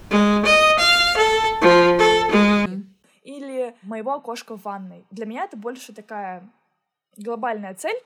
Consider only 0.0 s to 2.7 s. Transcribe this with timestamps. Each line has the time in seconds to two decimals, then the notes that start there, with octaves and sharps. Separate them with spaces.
0.10 G#3
0.45 D#5
0.78 F5
1.17 A4
1.61 F3
1.99 A4
2.31 G#3